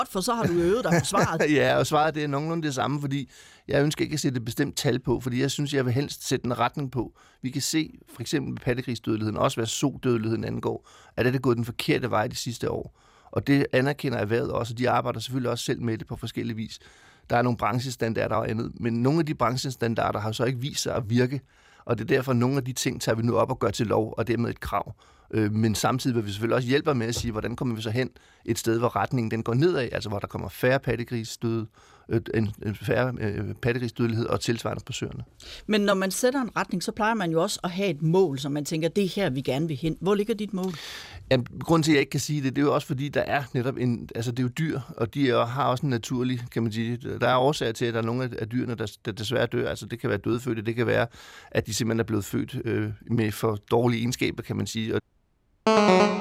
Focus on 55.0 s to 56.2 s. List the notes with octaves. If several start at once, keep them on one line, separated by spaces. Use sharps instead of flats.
A3
G#3
F#3
G#3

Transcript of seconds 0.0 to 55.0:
godt, for så har du øvet dig på svaret. ja, og svaret det er nogenlunde det samme, fordi jeg ønsker ikke at sætte et bestemt tal på, fordi jeg synes, jeg vil helst sætte en retning på. Vi kan se, for eksempel med pattegrisdødeligheden, også hvad sodødeligheden angår, at det er gået den forkerte vej de sidste år. Og det anerkender erhvervet også, og de arbejder selvfølgelig også selv med det på forskellige vis. Der er nogle branchestandarder og andet, men nogle af de branchestandarder har så ikke vist sig at virke, og det er derfor, at nogle af de ting tager vi nu op og gør til lov, og dermed et krav. Øh, men samtidig vil vi selvfølgelig også hjælpe med at sige, hvordan kommer vi så hen et sted, hvor retningen den går nedad, altså hvor der kommer færre pattegrisdøde, øh, en, en færre øh, pattegrisdødelighed og tilsvarende på søerne. Men når man sætter en retning, så plejer man jo også at have et mål, som man tænker, det er her, vi gerne vil hen. Hvor ligger dit mål? Jamen, grunden til, at jeg ikke kan sige det, det er jo også fordi, der er netop en, altså det er jo dyr, og de er, har også en naturlig, kan man sige, der er årsager til, at der er nogle af dyrene, der, der desværre dør. Altså det kan være dødfødte, det kan være, at de simpelthen er blevet født øh, med for dårlige egenskaber, kan man sige, og